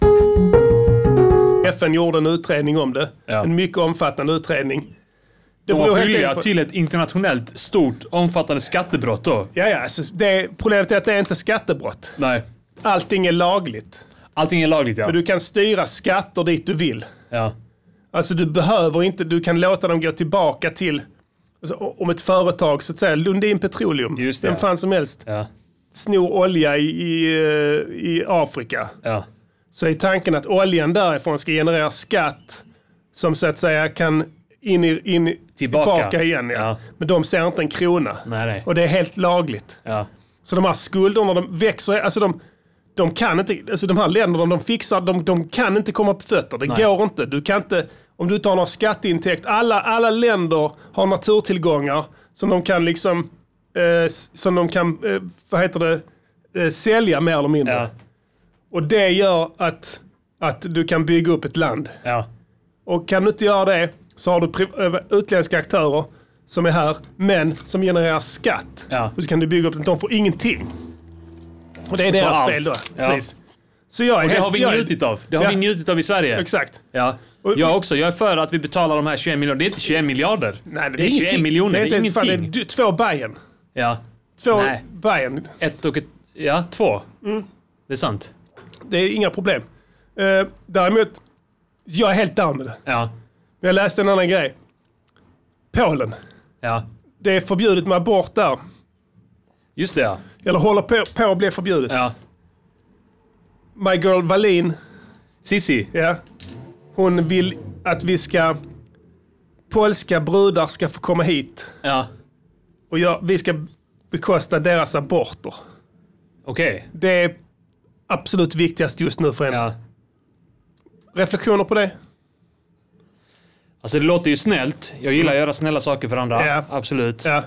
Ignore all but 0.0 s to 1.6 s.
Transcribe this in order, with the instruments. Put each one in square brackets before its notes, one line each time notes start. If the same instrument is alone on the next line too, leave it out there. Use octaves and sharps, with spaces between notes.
[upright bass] A#3 [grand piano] G#4
[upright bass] A#3
F#3
[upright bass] C3 [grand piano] A#4
[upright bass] A#2
A#2
[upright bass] C3 [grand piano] G#4
[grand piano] F#4
[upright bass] C3 [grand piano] G#4